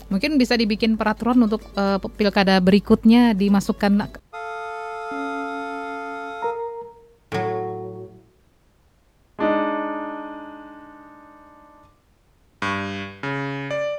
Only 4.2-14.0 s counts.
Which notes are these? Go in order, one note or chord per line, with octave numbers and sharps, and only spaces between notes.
A4 F5 D#6
C#4
A#4 A#5
A2 F#3
G#3 D4 D#4
G2
C#3
D5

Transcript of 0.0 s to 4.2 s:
Mungkin bisa dibikin peraturan untuk eh, pilkada berikutnya dimasukkan